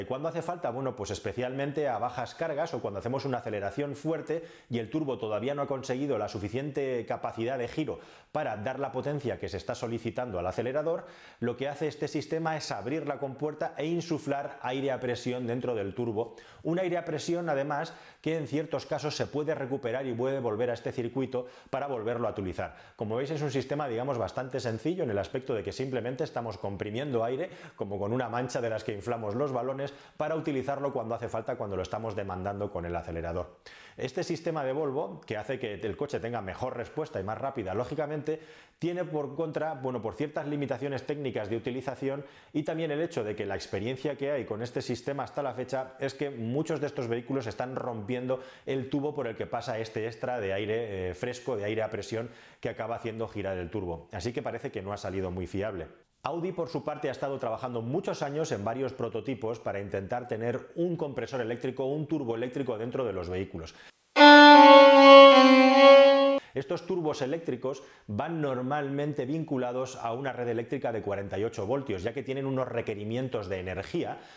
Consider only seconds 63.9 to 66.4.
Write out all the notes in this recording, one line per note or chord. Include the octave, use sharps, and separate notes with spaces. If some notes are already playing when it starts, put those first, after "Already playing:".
D4
C#4
C#4
C4
C#4